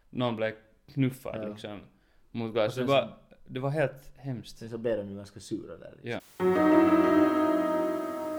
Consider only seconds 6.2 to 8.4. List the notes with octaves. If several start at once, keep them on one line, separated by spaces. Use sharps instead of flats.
F#3
D#4
E4
E4
D#4